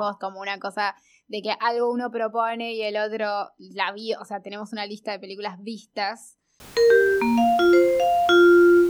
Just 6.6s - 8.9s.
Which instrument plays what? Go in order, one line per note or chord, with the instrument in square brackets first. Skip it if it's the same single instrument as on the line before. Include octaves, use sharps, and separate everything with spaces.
[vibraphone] A#4
G4
A#3
F5
F4
C5
F5
F4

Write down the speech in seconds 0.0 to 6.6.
vos, como una cosa de que algo uno propone y el otro la vio, o sea, tenemos una lista de películas vistas